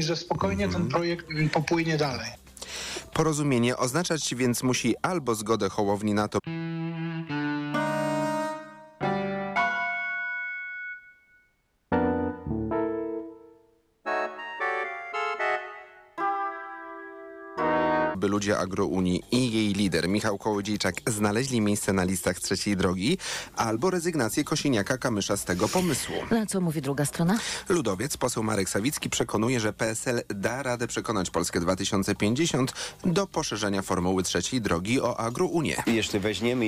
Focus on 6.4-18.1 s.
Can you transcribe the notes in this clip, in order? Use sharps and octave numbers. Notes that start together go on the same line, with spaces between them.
E3
D3 D4
G#3 D4 D#4 A#5
D2 G3 D5
F5 B5 C#6 F#6 C#7
F2 B3 D4 A#4 A5 F#6
D2 A2
E4 A4 A#4
A3 D#4 F#4 C#5 G#5 E6
A#5
F#4 G4 A4 C#5 D5 D6
F5
G#4 A4 F5 C6 E6 F6
F#4 G#4 D#5 E5 F#5 A5
E4 G4
E2 B2 D#4 E4 F#4 A#4